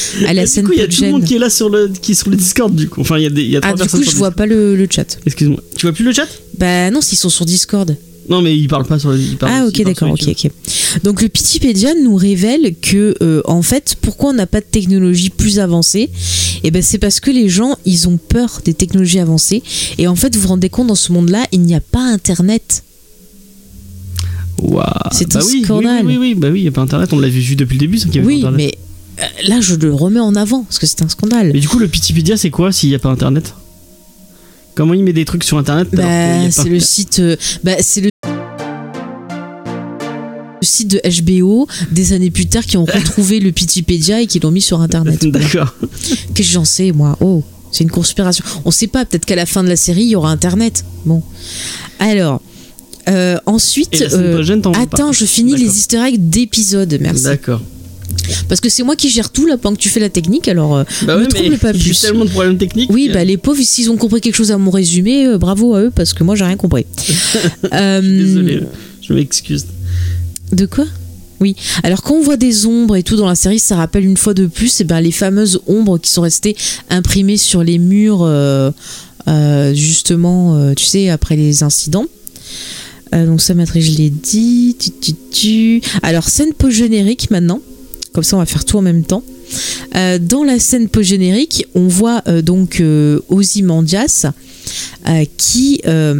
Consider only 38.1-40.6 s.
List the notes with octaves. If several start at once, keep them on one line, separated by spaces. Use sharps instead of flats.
A#2 F3 D4 D5
D3 A#3 D4 G5
A#2 F3 C4
F3 D4 F5
A#2 F3 A#3 D4
D3 A#3 D4 D5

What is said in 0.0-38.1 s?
à la Et scène Du coup, il y a tout le monde qui est là sur le qui est sur le Discord du coup. Enfin, il y a des y a trois Ah du coup je vois pas le, le chat. Excuse-moi. Tu vois plus le chat? Bah non s'ils sont sur Discord. Non, mais il parle pas sur le. il parle- Ah ok d'accord ok ok. Donc le Pitipédia nous révèle que euh, en fait pourquoi on n'a pas de technologie plus avancée? Et ben c'est parce que les gens ils ont peur des technologies avancées et en fait vous vous rendez compte dans ce monde-là il n'y a pas internet. C'est bah un oui, scandale. Oui, oui, oui, bah oui, il y a pas internet, on l'avait vu depuis le début, ça qu'il y avait Oui pas internet. mais euh, là je le remets en avant parce que c'est un scandale. Mais du coup, le Pitipédia, c'est quoi s'il n'y a pas internet? Comment il met des trucs sur internet Bah, c'est le site, euh, bah, c'est le